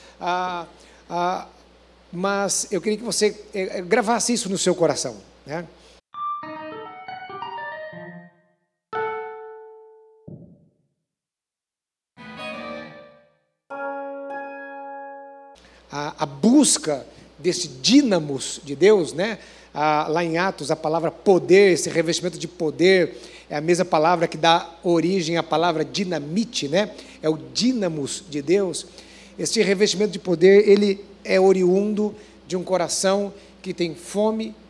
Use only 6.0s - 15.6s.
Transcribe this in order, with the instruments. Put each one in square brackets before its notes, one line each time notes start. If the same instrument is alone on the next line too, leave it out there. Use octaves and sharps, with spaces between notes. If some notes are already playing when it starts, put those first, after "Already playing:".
[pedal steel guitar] D6
D#4
D#4
A4
F#5
F#5
G4
A#5
D5
D#5
F3
[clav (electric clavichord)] A4 F#5
[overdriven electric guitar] E2 A3 [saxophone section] B3
[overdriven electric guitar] C#4 F#5 [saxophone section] C#5 D#5
[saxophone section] D#2 D5 [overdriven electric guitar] A#3 C5
[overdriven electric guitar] D#3 C5
[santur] C#4 A#4 G#5
G#5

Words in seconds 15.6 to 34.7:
a, a, busca desse dínamos de Deus, né? Lá em Atos, a palavra poder, esse revestimento de poder, é a mesma palavra que dá origem à palavra dinamite, né? É o dínamos de Deus. Esse revestimento de poder, ele é oriundo de um coração que tem fome